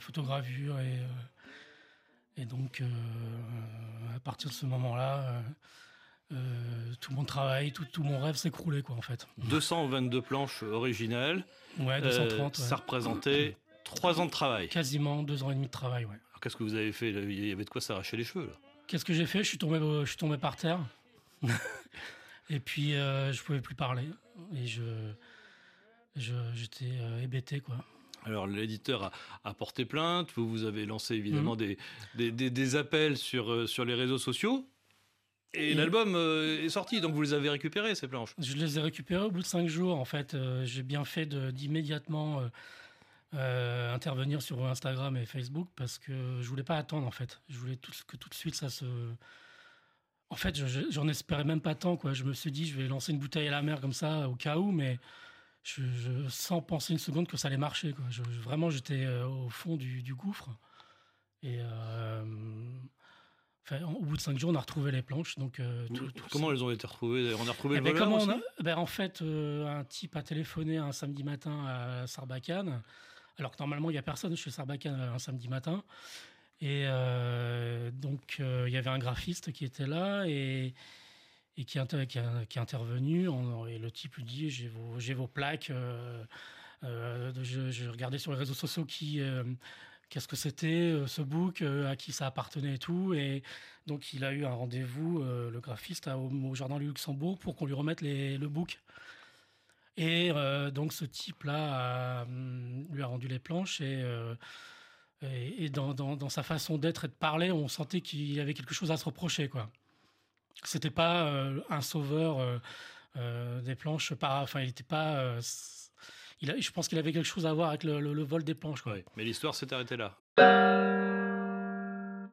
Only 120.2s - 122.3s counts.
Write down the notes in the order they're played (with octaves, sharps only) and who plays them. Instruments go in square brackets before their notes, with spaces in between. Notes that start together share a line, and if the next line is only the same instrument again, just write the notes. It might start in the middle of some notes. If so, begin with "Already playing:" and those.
[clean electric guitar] G3 A#3 [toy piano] A#4 C#5 F#5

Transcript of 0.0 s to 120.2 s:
photogravure. Et, donc, à partir de ce moment-là, euh, euh, tout mon travail, tout, tout mon rêve s'écroulait, quoi, en fait. 222 planches originales. Ouais, Euh, 230. ouais. ça représentait 3 ans de travail. Quasiment deux ans et demi de travail, ouais. Alors qu'est-ce que vous avez fait Il y avait de quoi s'arracher les cheveux. Là? Qu'est-ce que j'ai fait? Je suis, tombé, je suis tombé par terre. et puis, euh, je pouvais plus parler. Et je, je, j'étais euh, hébété, quoi. Alors l'éditeur a, a porté plainte, vous, vous avez lancé évidemment Mhm. des, des, des- des appels sur, euh, sur les réseaux sociaux. Et, Et- l'album euh, est sorti, donc vous les avez récupérés, ces planches. Je les ai récupérés au bout de cinq jours. En fait, Euh, j'ai bien fait d'immédiatement euh, intervenir sur Instagram et Facebook parce que je voulais pas attendre. En fait, je voulais tout, que tout de suite ça se. En fait, je- je- j'en espérais même pas tant. Quoi. Je me suis dit, je vais lancer une bouteille à la mer comme ça au cas où, mais je, je- sans penser une seconde que ça allait marcher. Quoi. Je- je- vraiment, j'étais au fond du, du gouffre. Et euh, enfin, au bout de cinq jours, on a retrouvé les planches. Donc, euh, tout- tout- Comment elles ont été retrouvées On a retrouvé eh le ben, voleur comment on aussi? A- ben, En fait, euh, un type a téléphoné un samedi matin à Sarbacane, alors que normalement, il n'y a personne chez Sarbacane un samedi matin. Et euh, donc, euh, il y avait un graphiste qui était là et, et qui, inter- qui, a- qui est intervenu. En- et le type lui dit J'ai vos, plaques. euh, euh, je, je regardais sur les réseaux sociaux qui. Qu'est-ce que c'était euh, ce book, euh, à qui ça appartenait et tout. Et donc il a eu un rendez-vous, euh, le graphiste, à- au, Jardin du Luxembourg pour qu'on lui remette le book. Et donc ce type-là hum, lui a rendu les planches et, dans, dans- dans sa façon d'être et de parler, on sentait qu'il avait quelque chose à se reprocher. quoi. C'était pas un sauveur des planches, enfin il n'était pas... euh, s- il a- je pense qu'il avait quelque chose à voir avec le, le- le vol des planches. Quoi. Ouais, Mais l'histoire s'est arrêtée là.